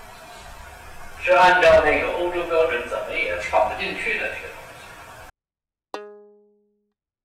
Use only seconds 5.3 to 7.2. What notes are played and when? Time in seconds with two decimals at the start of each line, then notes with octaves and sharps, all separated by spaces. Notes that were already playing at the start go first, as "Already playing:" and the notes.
5.94 G#3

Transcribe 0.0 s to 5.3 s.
是按照那个欧洲标准怎么也放不进去的那个东西